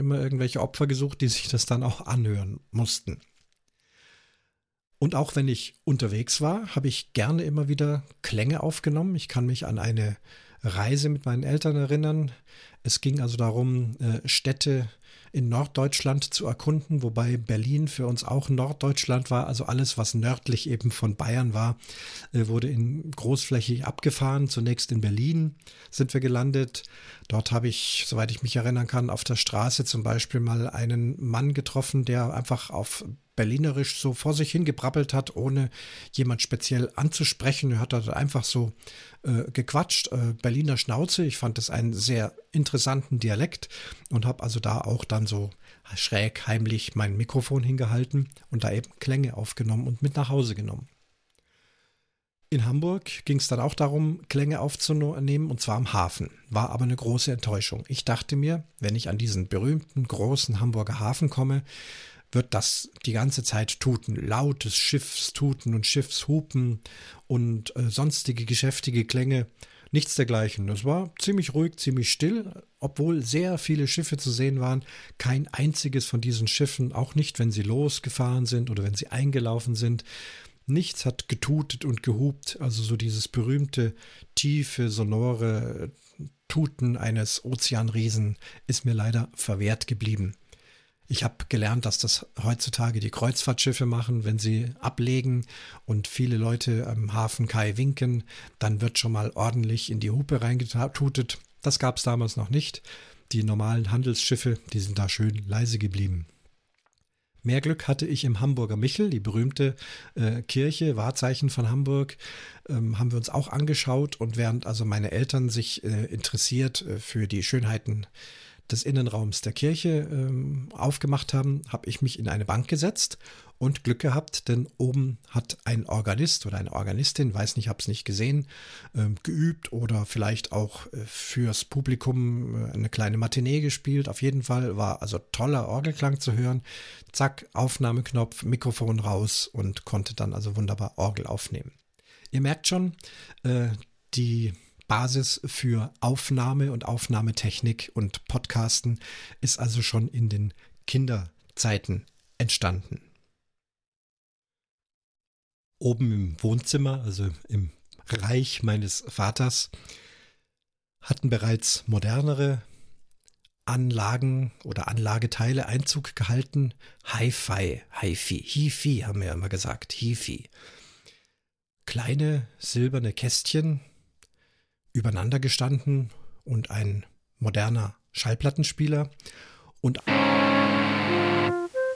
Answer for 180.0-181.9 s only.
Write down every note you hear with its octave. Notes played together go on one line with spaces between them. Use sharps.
G#2 D3 C#4
F4
C5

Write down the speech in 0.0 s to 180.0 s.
immer irgendwelche Opfer gesucht, die sich das dann auch anhören mussten. Und auch wenn ich unterwegs war, habe ich gerne immer wieder Klänge aufgenommen. Ich kann mich an eine Reise mit meinen Eltern erinnern. Es ging also darum, äh, Städte in Norddeutschland zu erkunden, wobei Berlin für uns auch Norddeutschland war. Also alles, was nördlich eben von Bayern war, äh, wurde in großflächig abgefahren. Zunächst in Berlin sind wir gelandet. Dort habe ich, soweit ich mich erinnern kann, auf der Straße zum Beispiel mal einen Mann getroffen, der einfach auf berlinerisch so vor sich hingebrabbelt hat, ohne jemand speziell anzusprechen. Er hat da einfach so äh, gequatscht, äh, Berliner Schnauze. Ich fand das einen sehr interessanten Dialekt und habe also da auch dann so schräg heimlich mein Mikrofon hingehalten und da eben Klänge aufgenommen und mit nach Hause genommen. In Hamburg ging es dann auch darum, Klänge aufzunehmen, und zwar am Hafen. War aber eine große Enttäuschung. Ich dachte mir, wenn ich an diesen berühmten großen Hamburger Hafen komme, wird das die ganze Zeit tuten. Lautes Schiffstuten und Schiffshupen und äh, sonstige geschäftige Klänge. Nichts dergleichen. Es war ziemlich ruhig, ziemlich still, obwohl sehr viele Schiffe zu sehen waren. Kein einziges von diesen Schiffen, auch nicht, wenn sie losgefahren sind oder wenn sie eingelaufen sind. Nichts hat getutet und gehupt, also so dieses berühmte, tiefe, sonore Tuten eines Ozeanriesen ist mir leider verwehrt geblieben. Ich habe gelernt, dass das heutzutage die Kreuzfahrtschiffe machen, wenn sie ablegen und viele Leute am Hafen Kai winken, dann wird schon mal ordentlich in die Hupe reingetutet. Das gab es damals noch nicht. Die normalen Handelsschiffe, die sind da schön leise geblieben. Mehr Glück hatte ich im Hamburger Michel, die berühmte äh, Kirche, Wahrzeichen von Hamburg, ähm, haben wir uns auch angeschaut und während also meine Eltern sich äh, interessiert äh, für die Schönheiten des Innenraums der Kirche ähm, aufgemacht haben, habe ich mich in eine Bank gesetzt und Glück gehabt, denn oben hat ein Organist oder eine Organistin, weiß nicht, habe es nicht gesehen, ähm, geübt oder vielleicht auch äh, fürs Publikum äh, eine kleine Matinee gespielt. Auf jeden Fall war also toller Orgelklang zu hören. Zack, Aufnahmeknopf, Mikrofon raus und konnte dann also wunderbar Orgel aufnehmen. Ihr merkt schon, äh, die Basis für Aufnahme und Aufnahmetechnik und Podcasten ist also schon in den Kinderzeiten entstanden. oben im Wohnzimmer, also im Reich meines Vaters, hatten bereits modernere Anlagen oder Anlageteile Einzug gehalten. Hi-Fi, Hi-Fi, Hi-Fi haben wir ja immer gesagt, Hi-Fi. Kleine silberne Kästchen übereinander gestanden und ein moderner Schallplattenspieler. Und